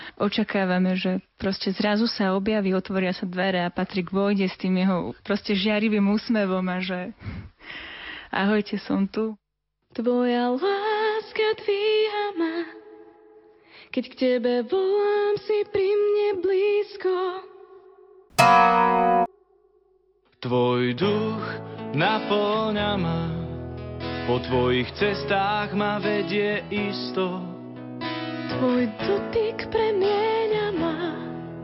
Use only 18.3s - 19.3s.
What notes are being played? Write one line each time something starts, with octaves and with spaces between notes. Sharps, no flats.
F#3 A#3 B3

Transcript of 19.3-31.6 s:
Tvoj duch naplňa ma, po tvojich cestách ma vedie isto. Tvoj dotyk premieňa ma,